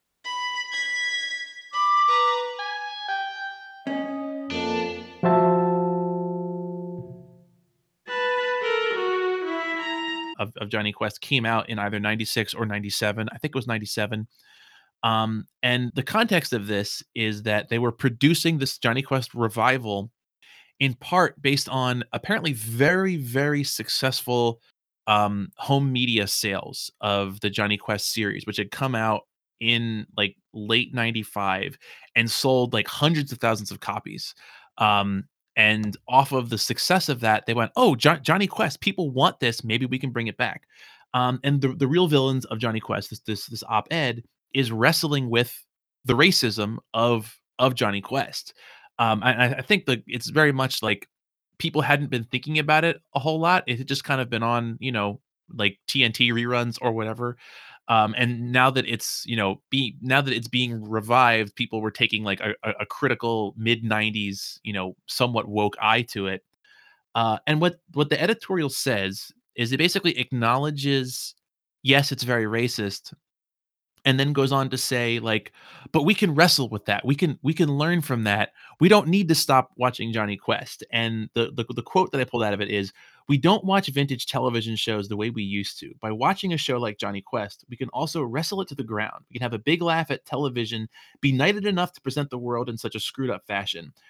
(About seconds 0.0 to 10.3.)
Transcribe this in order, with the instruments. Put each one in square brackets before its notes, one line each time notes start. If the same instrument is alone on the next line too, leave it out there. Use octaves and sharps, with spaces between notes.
[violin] B5
G#6 B6
[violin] B5 [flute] D6
[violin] B4 A#5
[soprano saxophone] G#5
G5
[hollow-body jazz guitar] C#4 [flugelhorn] D#5
[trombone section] F2 A#3 [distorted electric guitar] D4
[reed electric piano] F3 F4 F#4 C5 E5 A5
[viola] B4 A5
A4 A#4
F#4
E4 E5
A#5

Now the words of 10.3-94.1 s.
of of Jonny Quest came out in either '96 or '97, I think it was '97. Um, and the context of this is that they were producing this Jonny Quest revival in part based on apparently very, very successful, um, home media sales of the Jonny Quest series, which had come out in, like, late '95 and sold, like, hundreds of thousands of copies. Um, and off of the success of that, they went, "Oh, Jo Jonny Quest, people want this, maybe we can bring it back." Um, and the the real villains of jonny Quest, this this this op-ed, is wrestling with the racism of of jonny Quest. Um, I I think that it's very much like people hadn't been thinking about it a whole lot, it had just kind of been on, you know, like, TNT reruns or whatever. Um, and now that it's, you know, be now that it's being revived, people were taking, like, a a critical mid-90s, you know, somewhat woke eye to it. Uh, and what what the editorial says is it basically acknowledges, yes, it's very racist, and then goes on to say, like, "But we can wrestle with that, we can we can learn from that, we don't need to stop watching jonny Quest." And the the the quote that I pulled out of it is, "We don't watch vintage television shows the way we used to. By watching a show like Jonny Quest, we can also wrestle it to the ground. We can have a big laugh at television, benighted enough to present the world in such a screwed up fashion.